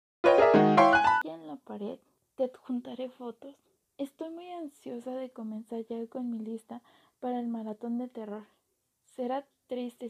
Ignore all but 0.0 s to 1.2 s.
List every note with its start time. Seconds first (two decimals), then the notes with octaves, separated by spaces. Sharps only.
0.24 F4 B4 C#5 D#5 G5
0.38 G#4 A#4 D5 E5
0.54 D#3 G#3 F#4
0.77 E4 C#5 F5 G5 C6 C#6
0.93 G#5 F#6
1.04 A5 B5